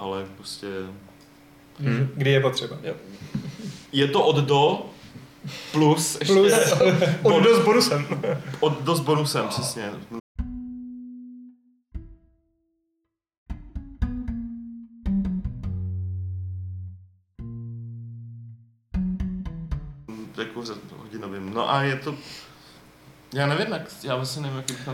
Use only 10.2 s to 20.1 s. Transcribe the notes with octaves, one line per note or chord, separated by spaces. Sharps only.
B3
E4
D4
C#4
B3
A#3
G3
F#3
B2
F#2
A#2
F#3
F#3
E3
D3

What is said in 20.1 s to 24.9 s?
jako hodinovým. No a je to... Já nevím, jak, já vlastně nevím, jak bych na